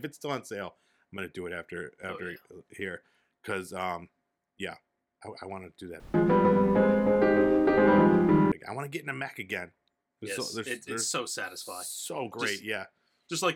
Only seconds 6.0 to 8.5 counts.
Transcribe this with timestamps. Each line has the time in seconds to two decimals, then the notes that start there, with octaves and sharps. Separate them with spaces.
6.14 F3 G#3
6.29 G3 B3
6.45 G3 B3
6.75 G#3 C4
7.06 G#3 C4
7.21 D#4 G4
7.37 C4 D#4
7.67 D#4 G4
7.77 G#3 C4
7.87 G3 B3
7.98 F3 G#3
8.28 D#3 G3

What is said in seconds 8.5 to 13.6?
again. I want to get in a mech again. There's Yes, so, there's, it, there's it's so satisfying. so great. Just- yeah, Just like